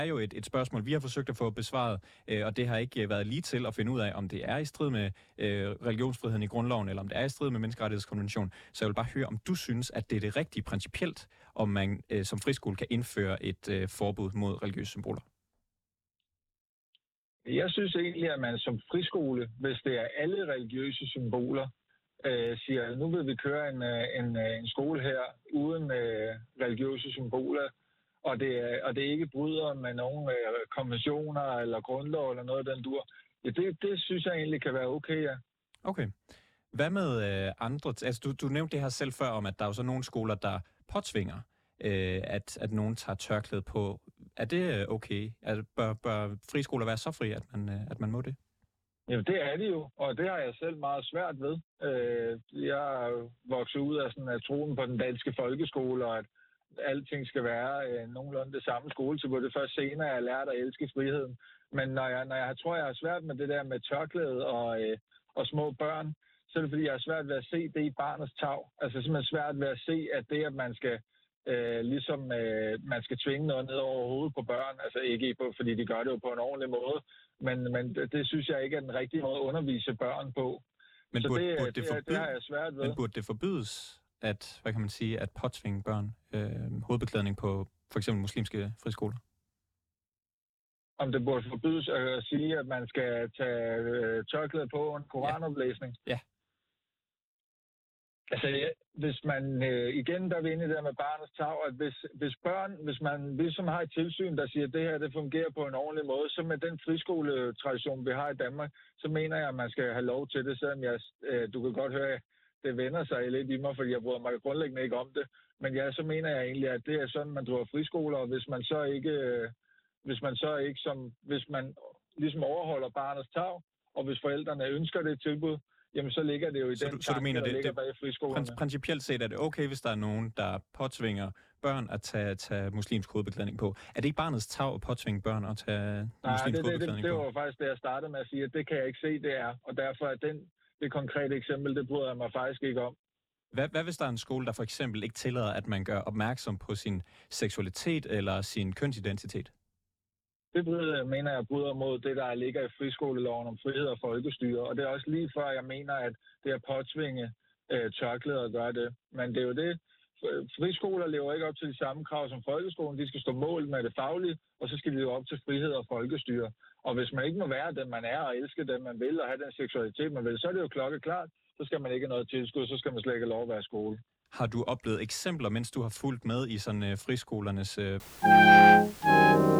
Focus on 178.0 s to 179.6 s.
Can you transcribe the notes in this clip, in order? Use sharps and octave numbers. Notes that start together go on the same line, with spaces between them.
G#2 F3 G#3 G5
F#2 D#3 G3 C4 G#5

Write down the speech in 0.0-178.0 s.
jo et, et spørgsmål, vi har forsøgt at få besvaret, øh, og det har ikke øh, været lige til at finde ud af, om det er i strid med øh, religionsfriheden i grundloven, eller om det er i strid med menneskerettighedskonventionen. Så jeg vil bare høre, om du synes, at det er det rigtige principielt, om man øh, som friskole kan indføre et øh, forbud mod religiøse symboler. Jeg synes egentlig, at man som friskole, hvis det er alle religiøse symboler, øh, siger, nu vil vi køre en, øh, en, øh, en skole her uden øh, religiøse symboler, og det, og det ikke bryder med nogen øh, konventioner eller grundlov eller noget af den dur. Ja, det, det synes jeg egentlig kan være okay, ja. Okay. Hvad med øh, andre? Altså, du, du nævnte det her selv før om, at der er jo så nogle skoler, der påtvinger, øh, at, at nogen tager tørklæde på. Er det øh, okay? Er, bør, bør friskoler være så fri, at man, øh, at man må det? Jamen, det er det jo, og det har jeg selv meget svært ved. Øh, jeg er vokset ud af sådan, at troen på den danske folkeskole, og at alting skal være øh, nogenlunde det samme skole, så det først senere, jeg har lært at elske friheden. Men når jeg, når jeg tror, jeg har svært med det der med tørklæde og, øh, og små børn, så er det fordi, jeg har svært ved at se det i barnets tag. Altså simpelthen svært ved at se, at det, at man skal øh, ligesom øh, man skal tvinge noget ned over hovedet på børn, altså ikke på, fordi de gør det jo på en ordentlig måde, men, men det, det synes jeg ikke er den rigtige måde at undervise børn på. Men så burde, det, burde det, det, forbyde, det har jeg svært ved. Men burde det forbydes, at, hvad kan man sige, at påtvinge børn øh, hovedbeklædning på for eksempel muslimske friskoler? Om det burde forbydes at sige, at man skal tage øh, tørklæde på en koranoplæsning? Ja. Altså, ja, hvis man øh, igen, der er vi inde i det med barnets tag, at hvis, hvis børn, hvis man ligesom har et tilsyn, der siger, at det her det fungerer på en ordentlig måde, så med den friskoletradition, vi har i Danmark, så mener jeg, at man skal have lov til det, selvom jeg, øh, du kan godt høre, det vender sig lidt i mig, fordi jeg bryder mig grundlæggende ikke om det. Men ja, så mener jeg egentlig, at det er sådan, man driver friskoler, og hvis man så ikke, øh, hvis man så ikke som, hvis man ligesom overholder barnets tag, og hvis forældrene ønsker det tilbud, jamen så ligger det jo i så den du, så du mener, det, ligger det, bag friskolerne. Prin- principielt set er det okay, hvis der er nogen, der påtvinger børn at tage, tage muslimsk hovedbeklædning på. Er det ikke barnets tag at påtvinge børn at tage Nej, muslimsk det, det, det, hovedbeklædning det på? var faktisk det, jeg startede med at sige, at det kan jeg ikke se, det er. Og derfor er den, det konkrete eksempel, det bryder jeg mig faktisk ikke om. Hvad, hvad hvis der er en skole, der for eksempel ikke tillader, at man gør opmærksom på sin seksualitet eller sin kønsidentitet? Det bryder, mener jeg bryder mod det, der ligger i friskoleloven om frihed og folkestyre. Og det er også lige før, jeg mener, at det er påtvinge øh, tørklæder at gøre det. Men det er jo det, friskoler lever ikke op til de samme krav som folkeskolen. De skal stå mål med det faglige, og så skal de leve op til frihed og folkestyre. Og hvis man ikke må være den, man er, og elske den, man vil, og have den seksualitet, man vil, så er det jo klokkeklart. Så skal man ikke have noget tilskud, så skal man slet ikke have lov at være i skole. Har du oplevet eksempler, mens du har fulgt med i sådan øh, friskolernes øh, hvad